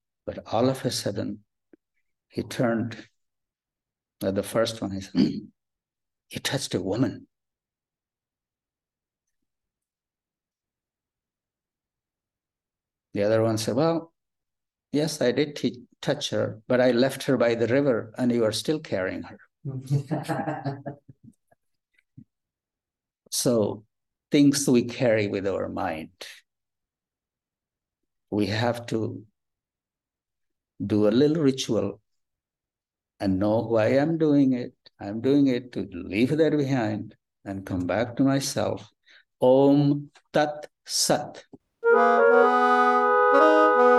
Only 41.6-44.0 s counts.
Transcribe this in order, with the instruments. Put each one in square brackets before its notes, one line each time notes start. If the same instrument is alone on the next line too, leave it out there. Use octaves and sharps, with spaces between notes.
[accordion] A#4
[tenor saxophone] A#3 [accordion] G#4 B4
[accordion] A#4 C#5
[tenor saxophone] B3 [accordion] C#5
[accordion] G#4 B4
[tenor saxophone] C#4
D#4
B3